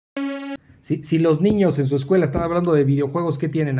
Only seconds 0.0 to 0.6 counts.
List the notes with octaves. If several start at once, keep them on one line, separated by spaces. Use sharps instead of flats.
C#4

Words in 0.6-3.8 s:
Si, si los niños en su escuela están hablando de videojuegos, ¿qué tienen?